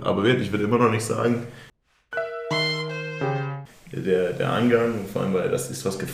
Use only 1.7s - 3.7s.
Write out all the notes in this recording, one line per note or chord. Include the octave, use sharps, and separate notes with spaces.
A#4 E5 F#6
D#3 C6
C5
C#3 G4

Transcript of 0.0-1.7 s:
Aber wirklich, ich würde immer noch nicht sagen,